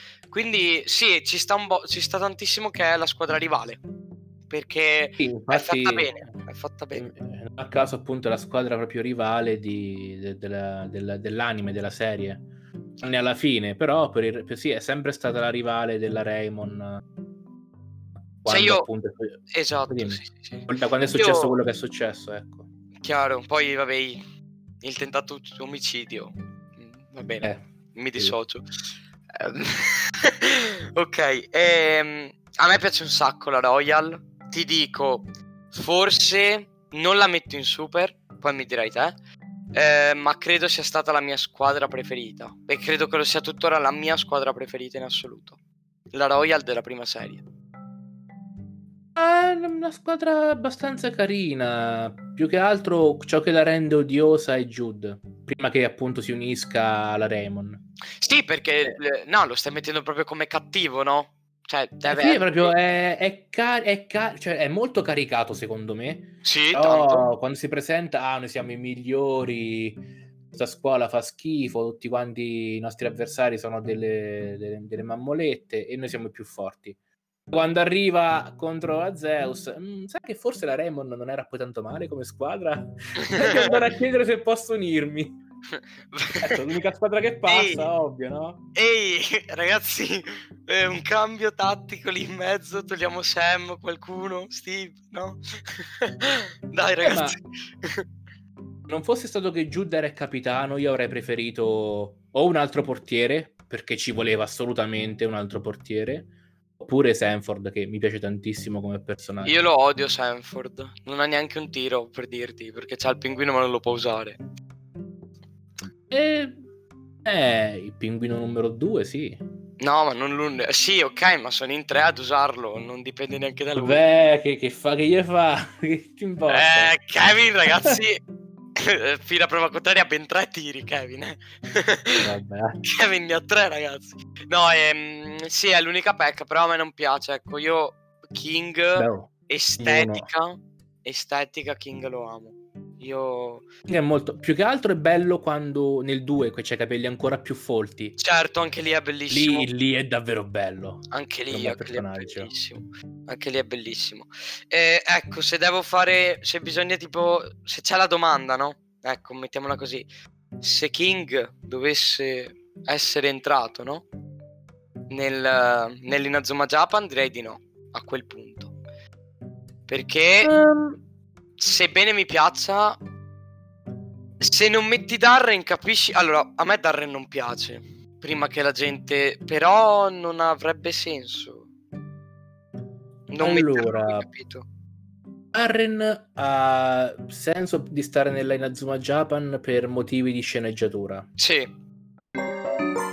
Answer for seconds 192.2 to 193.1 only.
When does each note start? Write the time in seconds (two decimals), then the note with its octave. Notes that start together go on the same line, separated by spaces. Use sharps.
192.35 G3 C4 C#5 A#5
192.48 G4
192.65 C#5 D5 E5
192.79 F#3 D4 D#6
192.96 A#4 A5 B5 C6 A6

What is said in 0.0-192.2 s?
Quindi sì, ci sta, bo- ci sta tantissimo che è la squadra rivale. Perché sì, infatti, è fatta bene. È fatta bene. Eh, a caso appunto la squadra proprio rivale di, de, de, de, dell'anime, della serie. Ne alla fine, però per il, per, sì, è sempre stata la rivale della Raymond cioè io... Appunto, esatto, sì, sì, sì. da quando è successo io... quello che è successo, ecco. Chiaro, poi vabbè, il tentato omicidio, mm, va bene, eh, mi dissocio. Ehm, ok, ehm, a me piace un sacco la Royal, ti dico, forse non la metto in super, poi mi dirai te, eh, ma credo sia stata la mia squadra preferita e credo che lo sia tuttora la mia squadra preferita in assoluto. La Royal della prima serie. È una squadra abbastanza carina. Più che altro ciò che la rende odiosa è Jude. Prima che appunto si unisca alla Raymond. Sì, perché eh. no, lo stai mettendo proprio come cattivo, no? Cioè, deve sì, proprio è, è, car- è, car- cioè, è, molto caricato, secondo me. Sì, Però, quando si presenta, ah, noi siamo i migliori. Questa scuola fa schifo, tutti quanti i nostri avversari sono delle, delle, delle mammolette e noi siamo i più forti quando arriva contro a Zeus, mh, sai che forse la Raymond non era poi tanto male come squadra? Devo andare a chiedere se posso unirmi. Ecco, l'unica squadra che passa, Ehi. ovvio, no? Ehi, ragazzi, eh, un cambio tattico lì in mezzo, togliamo Sam, qualcuno, Steve, no? Dai, ragazzi. Eh, non fosse stato che Jude era il capitano, io avrei preferito o un altro portiere, perché ci voleva assolutamente un altro portiere, Oppure Sanford, che mi piace tantissimo come personaggio. Io lo odio Sanford. Non ha neanche un tiro per dirti, perché c'ha il pinguino ma non lo può usare. E... Eh, il pinguino numero due, sì. No, ma non l'un... Sì, ok, ma sono in tre ad usarlo, non dipende neanche da lui. Beh, che, che fa, che gli fa? che ti importa? Eh, Kevin, ragazzi... fino a prova contraria ben tre tiri Kevin eh. Kevin ne ha tre ragazzi no ehm, sì è l'unica pecca però a me non piace ecco io King no. estetica no. estetica King lo amo io... È molto... Più che altro è bello quando nel 2 c'è i capelli ancora più folti. Certo, anche lì è bellissimo. Lì, lì è davvero bello. Anche lì, anche lì è bellissimo. Anche lì è bellissimo. Eh, ecco, se devo fare... Se bisogna tipo... Se c'è la domanda, no? Ecco, mettiamola così. Se King dovesse essere entrato, no? Nel, nell'Inazuma Japan, direi di no. A quel punto. Perché... Um sebbene mi piaccia, se non metti Darren capisci... Allora, a me Darren non piace, prima che la gente... Però non avrebbe senso. Non allora, capito? Darren ha senso di stare nella Inazuma Japan per motivi di sceneggiatura. Sì.